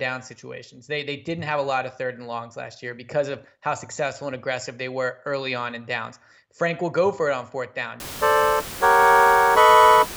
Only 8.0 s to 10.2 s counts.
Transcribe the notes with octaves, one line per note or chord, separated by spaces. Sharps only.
A4 C5 D5
G4 A#4 C#5 F#5
A4 B4 D#5 B5 C#6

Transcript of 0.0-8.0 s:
down situations. They they didn't have a lot of third and longs last year because of how successful and aggressive they were early on in downs. Frank will go for it on fourth down.